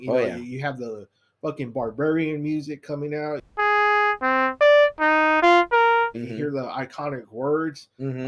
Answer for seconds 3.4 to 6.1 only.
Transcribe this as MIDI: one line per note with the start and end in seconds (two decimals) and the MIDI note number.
3.59 4.12 68
4.22 4.50 60
4.61 4.86 74
5.00 5.37 63
5.42 5.61 65
5.73 6.06 70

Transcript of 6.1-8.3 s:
You hear the iconic words, Mhm.